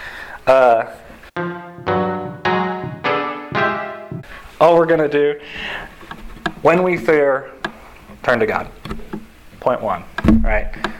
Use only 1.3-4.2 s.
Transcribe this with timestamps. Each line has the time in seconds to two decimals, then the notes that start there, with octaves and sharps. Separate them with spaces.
1.37 F3
1.87 G2 F#3
2.45 F#3 G#3 G#4 A#5
3.04 B3 D4 G#4 A4 D5
3.55 G#3 F4 G4 E5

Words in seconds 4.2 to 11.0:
all we're going to do, when we fear, turn to God. Point one, right?